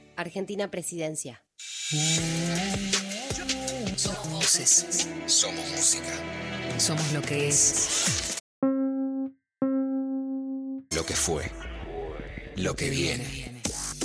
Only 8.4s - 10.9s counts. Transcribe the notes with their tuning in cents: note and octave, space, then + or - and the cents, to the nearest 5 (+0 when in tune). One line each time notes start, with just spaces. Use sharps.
C4 +40
C4 +35